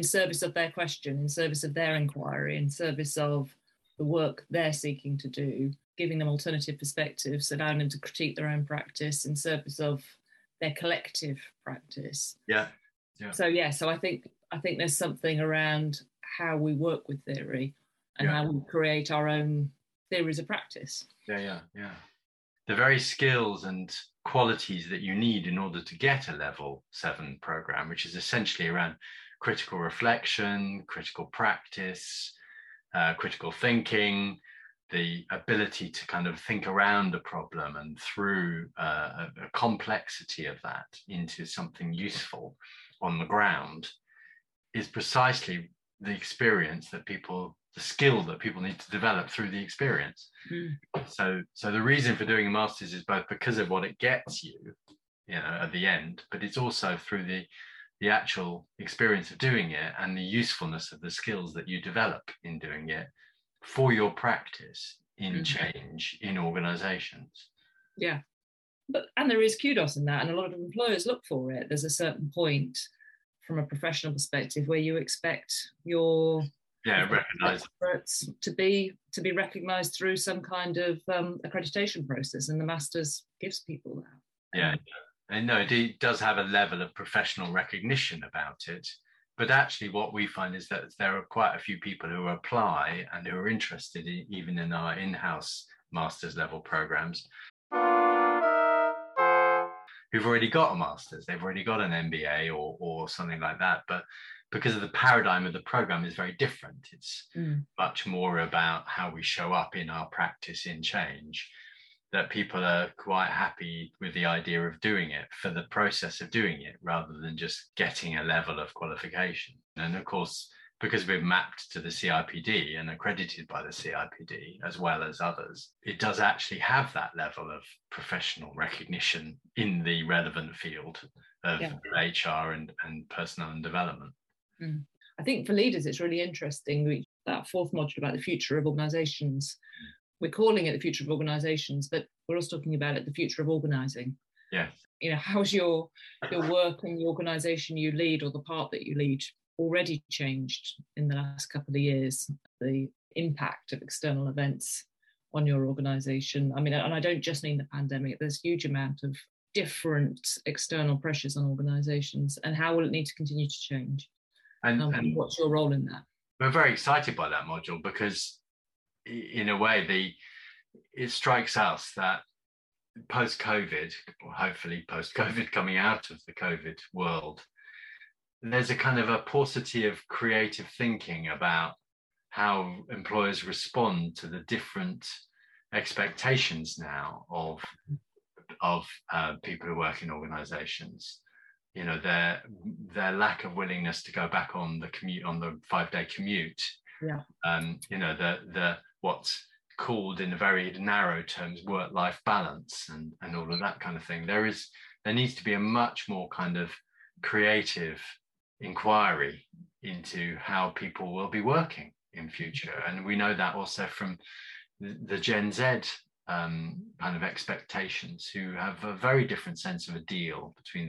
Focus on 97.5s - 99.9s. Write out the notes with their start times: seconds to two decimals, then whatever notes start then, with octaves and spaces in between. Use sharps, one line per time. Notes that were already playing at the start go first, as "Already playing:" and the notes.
97.73 A#3 B3 D4 F4
98.41 D#4 A#4 E5
99.18 F3 A4 C5 F#5 G#5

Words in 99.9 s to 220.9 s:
who've already got a master's they've already got an mba or, or something like that. But because of the paradigm of the program is very different. It's mm. much more about how we show up in our practice in change that people are quite happy with the idea of doing it for the process of doing it rather than just getting a level of qualification. And of course because we're mapped to the CIPD and accredited by the CIPD as well as others, it does actually have that level of professional recognition in the relevant field of yeah. HR and, and personnel and development. Mm. I think for leaders, it's really interesting. that fourth module about the future of organizations, we're calling it the future of organizations, but we're also talking about it the future of organizing. Yeah. You know, how's your your work and the organization you lead or the part that you lead already changed in the last couple of years the impact of external events on your organization. I mean and i don't just mean the pandemic there's a huge amount of different external pressures on organizations and how will it need to continue to change? And, um, and what's your role in that? we're very excited by that module because in a way the it strikes us that post covid or hopefully post covid coming out of the covid world there's a kind of a paucity of creative thinking about how employers respond to the different expectations now of of uh, people who work in organizations. You know their their lack of willingness to go back on the commute on the five day commute. Yeah. Um you know the the what's called in very narrow terms work life balance and and all of that kind of thing. There is there needs to be a much more kind of creative inquiry into how people will be working in future. And we know that also from the Gen Z um, kind of expectations, who have a very different sense of a deal between